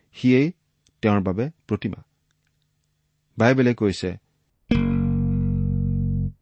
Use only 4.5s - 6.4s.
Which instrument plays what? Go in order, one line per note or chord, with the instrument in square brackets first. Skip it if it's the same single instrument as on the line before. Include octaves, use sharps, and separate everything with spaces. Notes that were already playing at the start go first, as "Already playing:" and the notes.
[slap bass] F#1 A#3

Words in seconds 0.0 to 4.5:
সিয়েই তেওঁৰ বাবে প্ৰতিমা। বাইবেলে কৈছে